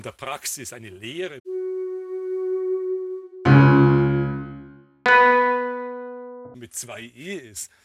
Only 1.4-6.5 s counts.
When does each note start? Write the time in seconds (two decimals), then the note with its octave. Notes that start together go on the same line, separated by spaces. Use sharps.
1.46 F#4
3.45 C#2 C#4 F4
5.06 B3 B4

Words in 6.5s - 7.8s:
mit zwei E ist,